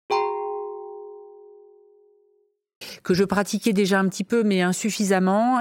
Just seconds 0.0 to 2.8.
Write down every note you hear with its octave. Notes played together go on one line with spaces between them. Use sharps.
F#4 G#4 G5 A#5 C6